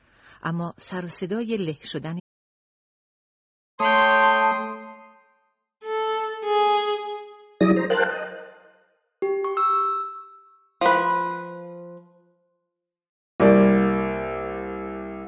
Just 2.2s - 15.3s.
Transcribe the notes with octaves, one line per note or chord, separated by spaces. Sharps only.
A3 C#5 G5 A5 C6 D#6
A4
G#4
F#3 E4 G#4 D5 D#6 A#6
C5 A#5
A#4 C5 F5 G5 A5 F#6
D#5
G4
C#6
E6
F3 B4
C2 A#3 D5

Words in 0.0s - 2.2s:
اما سر و صدای له شدن